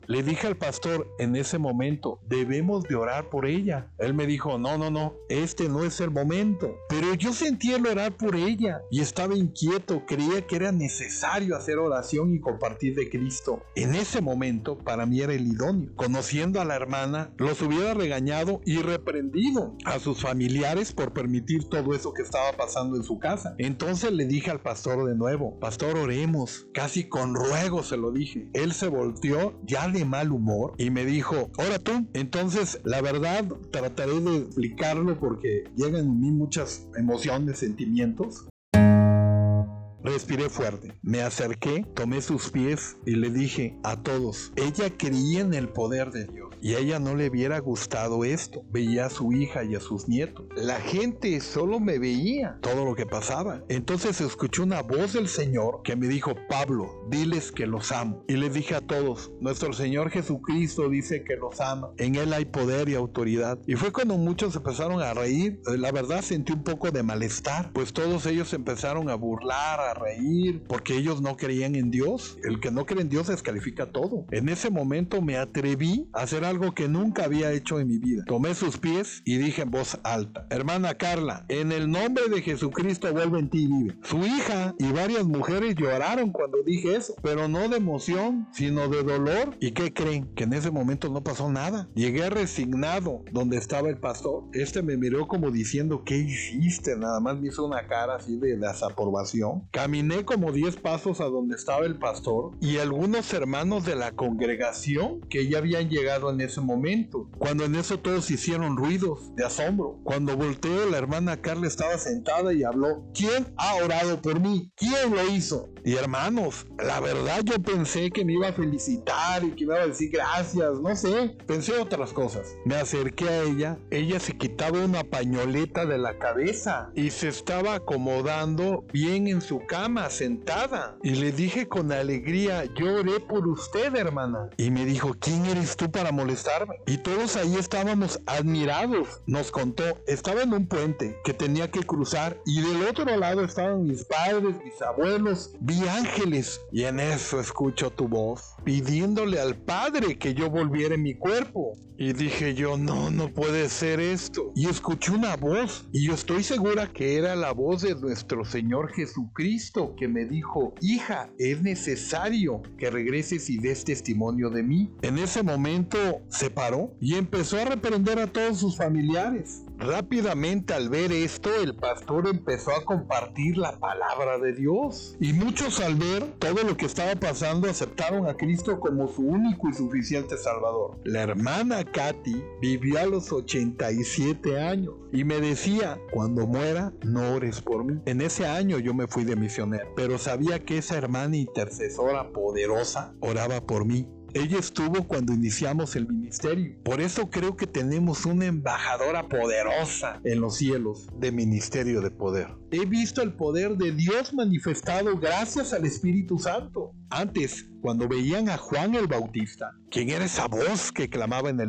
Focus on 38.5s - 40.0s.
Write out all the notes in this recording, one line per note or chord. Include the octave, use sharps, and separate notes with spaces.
G#2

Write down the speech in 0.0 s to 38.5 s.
Le dije al pastor en ese momento, debemos de orar por ella. Él me dijo, no, no, no, este no es el momento. Pero yo sentí el orar por ella y estaba inquieto, creía que era necesario hacer oración y compartir de Cristo. En ese momento para mí era el idóneo. Conociendo a la hermana, los hubiera regañado y reprendido a sus familiares por permitir todo eso que estaba pasando en su casa. Entonces le dije al pastor de nuevo, pastor, oremos. Casi con ruego se lo dije. Él se volteó ya de mal humor y me dijo, ahora tú, entonces la verdad trataré de explicarlo porque llegan en mí muchas emociones, sentimientos.